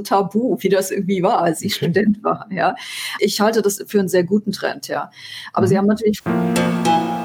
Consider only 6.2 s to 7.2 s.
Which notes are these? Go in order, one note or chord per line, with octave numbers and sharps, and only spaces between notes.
A2 F3 A#3
F2
E3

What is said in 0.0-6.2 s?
tabu, wie das irgendwie war, als ich. Student war. Ja, ich halte das für einen sehr guten Trend. Ja, aber mhm. Sie haben natürlich